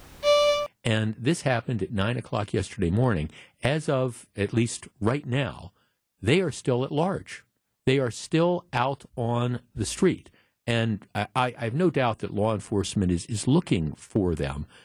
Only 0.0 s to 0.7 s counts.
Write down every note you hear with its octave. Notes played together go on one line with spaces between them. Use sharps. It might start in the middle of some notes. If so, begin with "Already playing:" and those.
D5